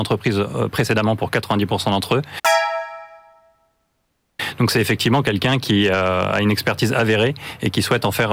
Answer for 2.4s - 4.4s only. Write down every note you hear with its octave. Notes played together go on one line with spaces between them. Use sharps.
E5 G#5 A#5 G#6 D7